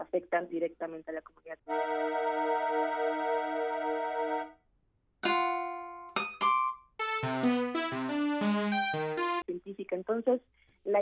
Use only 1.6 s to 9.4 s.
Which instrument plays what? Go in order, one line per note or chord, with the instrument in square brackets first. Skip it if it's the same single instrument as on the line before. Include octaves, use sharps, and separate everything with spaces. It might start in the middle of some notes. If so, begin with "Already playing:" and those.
[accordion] D#4 A#4 E5 F#5
[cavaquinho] F4 F#5
D#6
C6 D6
[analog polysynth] A4
C3
B3
E4
C3
D4
G#3
G5
D#3
F4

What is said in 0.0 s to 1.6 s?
afectan directamente a la comunidad